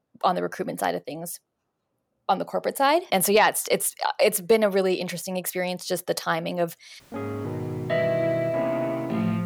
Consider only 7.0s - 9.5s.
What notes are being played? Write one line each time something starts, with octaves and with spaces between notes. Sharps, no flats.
G#2 A#3 C#4 G#4
B2 D#3
G2 E3 E4 D#5 E5
C3 D#3 A#3 B3 C#4 E4
A1 F3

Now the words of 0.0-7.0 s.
on the recruitment side of things on the corporate side. And so yeah, it's it's it's been a really interesting experience just the timing of